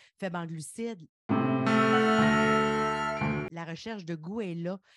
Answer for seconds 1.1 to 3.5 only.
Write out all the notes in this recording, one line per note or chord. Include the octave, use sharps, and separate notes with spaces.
A2 C3
A3 A4 E5 F6
F#5
D2 A#6
D2 D7